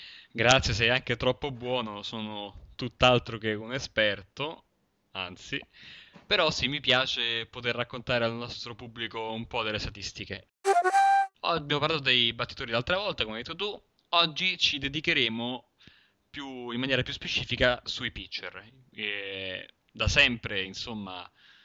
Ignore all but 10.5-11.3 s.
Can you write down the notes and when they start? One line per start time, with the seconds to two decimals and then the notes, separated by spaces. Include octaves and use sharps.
10.65 G4
10.74 F5
10.83 F#4
10.92 G5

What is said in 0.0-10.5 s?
Grazie, sei anche troppo buono, sono tutt'altro che un esperto, anzi, però sì, mi piace poter raccontare al nostro pubblico un po' delle statistiche.